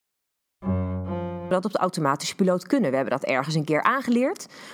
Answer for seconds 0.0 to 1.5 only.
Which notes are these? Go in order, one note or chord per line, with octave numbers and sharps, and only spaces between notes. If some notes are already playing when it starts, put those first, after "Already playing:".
F#2
F3